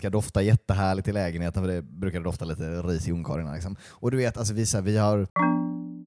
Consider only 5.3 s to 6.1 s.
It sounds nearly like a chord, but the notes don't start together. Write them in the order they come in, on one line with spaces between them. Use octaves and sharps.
F3 D4 B3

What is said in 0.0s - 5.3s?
ska dofta jättehärligt i lägenheten, för det brukar dofta lite ris i ungkarlarna. Liksom. Och du vet, alltså, vi, så här, vi har